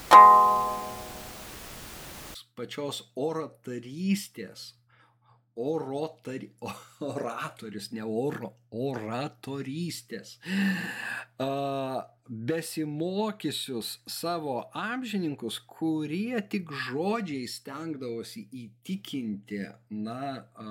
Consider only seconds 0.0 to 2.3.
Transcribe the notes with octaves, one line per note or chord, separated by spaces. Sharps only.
B2 G#3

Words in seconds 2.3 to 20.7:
pačios oratorystės, orotari, oratorius, ne oro, oratorystės, besimokysius savo amžininkus, kurie tik žodžiai stengdavosi įtikinti, na,